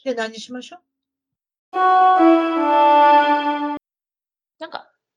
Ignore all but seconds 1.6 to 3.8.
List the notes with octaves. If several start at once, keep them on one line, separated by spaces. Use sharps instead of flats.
F#4
E4
D4